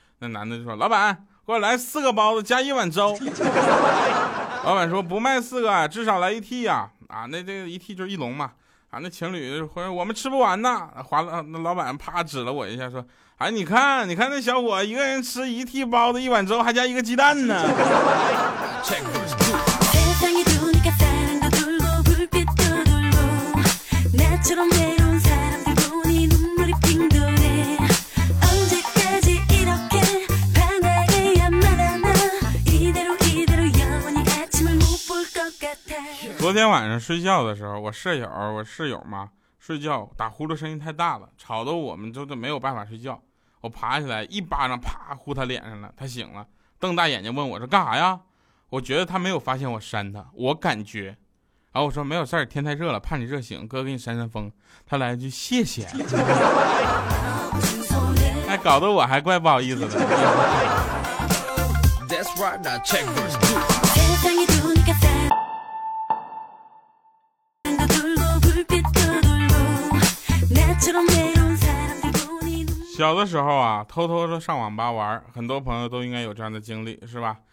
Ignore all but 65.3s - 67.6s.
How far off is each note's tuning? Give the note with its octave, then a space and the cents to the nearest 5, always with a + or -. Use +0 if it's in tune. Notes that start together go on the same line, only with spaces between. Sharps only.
A5 +10
A5 +15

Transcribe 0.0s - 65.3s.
那男的就说：“老板，给我来四个包子加一碗粥。”老板说：“不卖四个，至少来一屉呀！啊，那这个一屉就是一笼嘛。”啊，那情侣或者我们吃不完呢。华了，那老板啪指了我一下，说：“哎，你看，你看那小伙一个人吃一屉包子，一碗粥，还加一个鸡蛋呢。”昨天晚上睡觉的时候，我舍友，我室友嘛，睡觉打呼噜声音太大了，吵得我们就都没有办法睡觉。我爬起来一巴掌啪呼他脸上了，他醒了，瞪大眼睛问我说干啥呀？我觉得他没有发现我扇他，我感觉，然后我说没有事儿，天太热了，怕你热醒，哥给你扇扇风。他来一句谢谢，哎，搞得我还怪不好意思的。